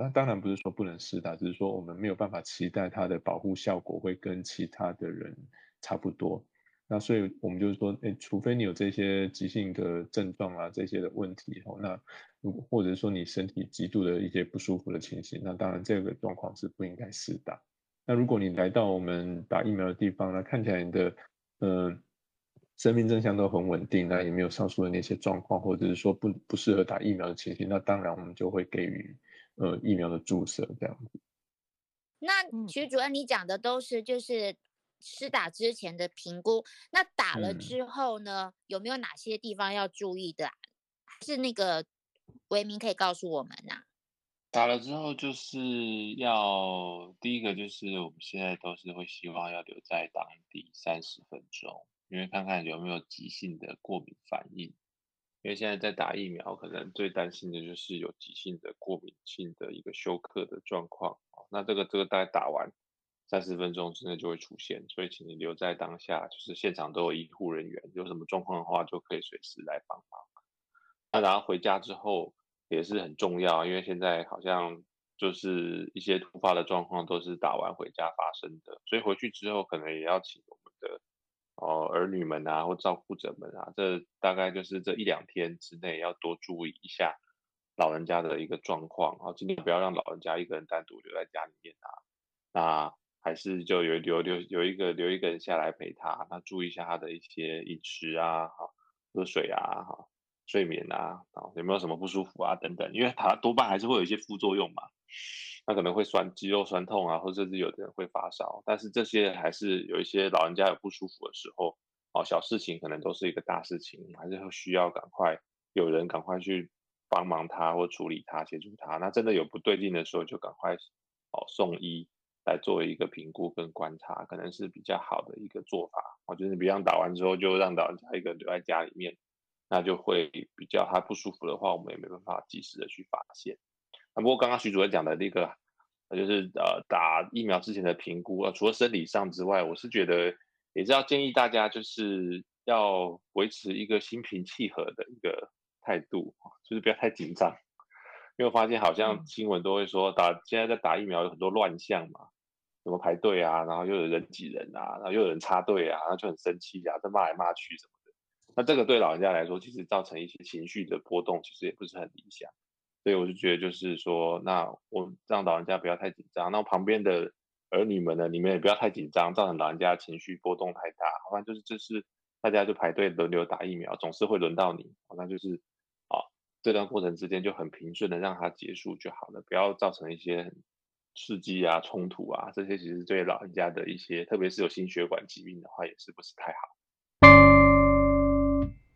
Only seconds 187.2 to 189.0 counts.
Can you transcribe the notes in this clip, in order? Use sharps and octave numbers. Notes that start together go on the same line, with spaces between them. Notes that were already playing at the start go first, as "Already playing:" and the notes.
G1 C#4 D5 C6 D6 C7